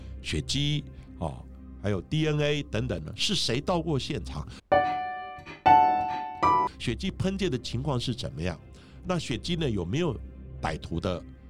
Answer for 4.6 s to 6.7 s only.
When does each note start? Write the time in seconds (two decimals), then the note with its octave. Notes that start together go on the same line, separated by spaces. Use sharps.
4.72 D5 F#5
5.66 F#5 A5
6.43 B5 D6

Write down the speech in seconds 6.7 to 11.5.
血迹喷溅的情况是怎么样？那血迹呢有没有歹徒的